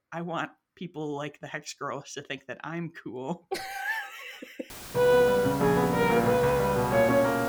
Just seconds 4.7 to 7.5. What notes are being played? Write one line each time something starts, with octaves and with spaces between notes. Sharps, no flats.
C#2 B4
B3
G3
C#3
A#1 G#4
B3
G3 A#4
A#2
C#2 B4
C#2
G3
B2
A#2 C#5
C#4
A#3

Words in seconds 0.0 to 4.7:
I want people like the Hex Girls to think that I'm cool.